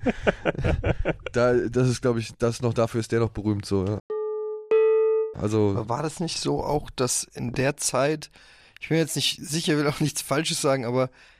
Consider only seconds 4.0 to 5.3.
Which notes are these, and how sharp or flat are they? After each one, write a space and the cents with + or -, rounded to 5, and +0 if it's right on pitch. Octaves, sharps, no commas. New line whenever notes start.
A4 -45
A4 +0